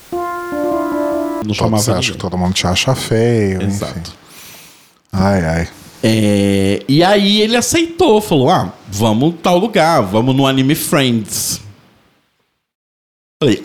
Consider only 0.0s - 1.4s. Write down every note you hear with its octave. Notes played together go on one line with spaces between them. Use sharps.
F4
D4
F4
E4
D4
E4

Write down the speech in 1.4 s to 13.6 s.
Todo, chamava você acha ninguém. que todo mundo te acha feio, enfim. Exato. Ai, ai. É, e aí ele aceitou, falou: ah, vamos tal lugar, vamos no Anime Friends. Falei,